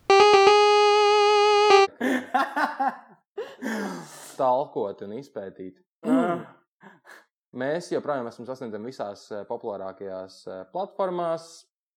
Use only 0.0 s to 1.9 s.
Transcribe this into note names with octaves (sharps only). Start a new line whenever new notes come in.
G4
G#4
G4
G#4
G4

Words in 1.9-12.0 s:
Ka... talkot un izpētīt. Mēs joprojām esam sasniedzami visās eh, populārākajās eh, platformās.